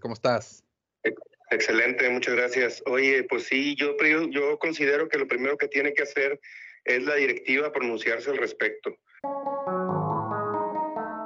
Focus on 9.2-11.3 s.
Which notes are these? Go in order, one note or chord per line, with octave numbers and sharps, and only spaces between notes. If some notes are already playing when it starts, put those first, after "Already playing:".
C#4
C#4
F#3
G#1
A2
G#3
D#4
D#4
A3